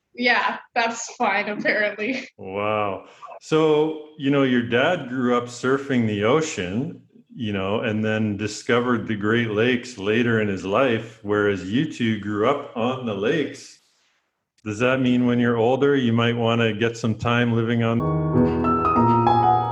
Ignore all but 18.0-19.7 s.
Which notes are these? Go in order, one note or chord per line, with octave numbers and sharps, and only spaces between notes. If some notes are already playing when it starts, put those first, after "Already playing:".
Already playing: E2 D#3 C#6
E2 B2
E6
D#6
A#2 A#5
G#5
F#5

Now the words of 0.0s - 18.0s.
Yeah, that's fine apparently. Wow. So, you know, your dad grew up surfing the ocean, you know, and then discovered the Great Lakes later in his life, whereas you two grew up on the lakes. Does that mean when you're older, you might want to get some time living on